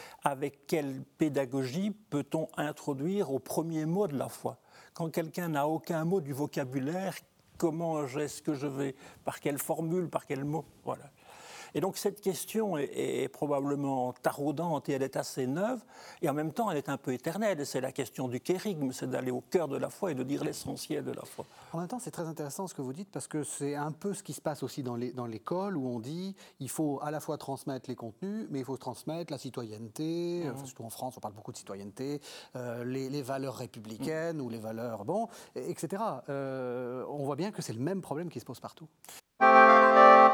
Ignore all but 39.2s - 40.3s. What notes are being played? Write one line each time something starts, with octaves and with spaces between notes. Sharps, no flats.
A3 C4 G4 G5
G5
F5
C5
D5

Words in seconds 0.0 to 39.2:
avec quelle pédagogie peut-on introduire au premier mot de la foi? Quand quelqu'un n'a aucun mot du vocabulaire, comment est-ce que je vais Par quelle formule Par quel mot? Voilà. Et donc cette question est, probablement taraudante et elle est assez neuve, et en même temps elle est un peu éternelle. C'est la question du kérigme, c'est d'aller au cœur de la foi et de dire l'essentiel de la foi. En même temps, c'est très intéressant ce que vous dites parce que c'est un peu ce qui se passe aussi dans l'école où on dit il faut à la fois transmettre les contenus, mais il faut transmettre la citoyenneté, mmh. surtout en France, on parle beaucoup de citoyenneté, euh, les, valeurs républicaines mmh. ou les valeurs, bon, etc. Euh, on voit bien que c'est le même problème qui se pose partout.